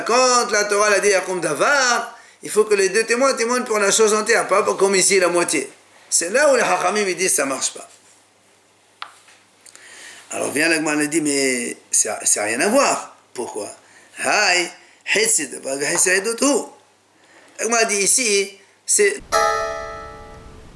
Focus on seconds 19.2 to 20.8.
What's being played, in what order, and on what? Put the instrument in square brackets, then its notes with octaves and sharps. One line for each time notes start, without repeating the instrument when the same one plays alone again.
[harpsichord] D4 A4 D#5 E5 G#5